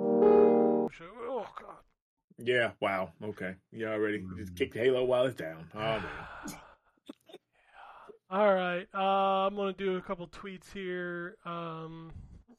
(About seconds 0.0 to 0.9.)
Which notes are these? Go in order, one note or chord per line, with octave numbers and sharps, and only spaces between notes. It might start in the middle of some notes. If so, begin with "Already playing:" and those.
Already playing: D#3 G3 A#3
G#4